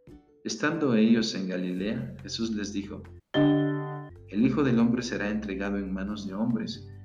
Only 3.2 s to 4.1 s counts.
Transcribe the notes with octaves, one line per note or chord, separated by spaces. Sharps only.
D3 D4 G4 D#5 A6 G7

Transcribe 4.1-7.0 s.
el Hijo del Hombre será entregado en manos de hombres,